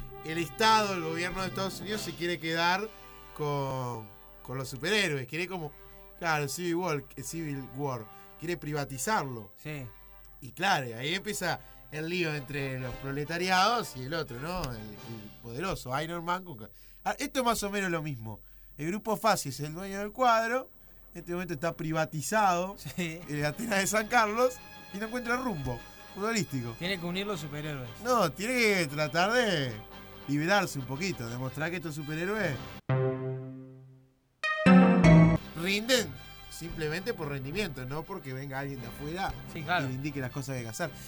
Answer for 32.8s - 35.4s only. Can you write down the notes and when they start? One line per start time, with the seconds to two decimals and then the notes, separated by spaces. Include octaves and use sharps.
32.89 C3
34.43 D#5
34.66 F#3 C4 E6 A6 E7
34.81 F3 A#3
35.03 A1 B2 E3 D#4 C#6 B6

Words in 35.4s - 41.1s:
rinden simplemente por rendimiento. No porque venga alguien de afuera Sí, claro. y le indique las cosas que hay que hacer.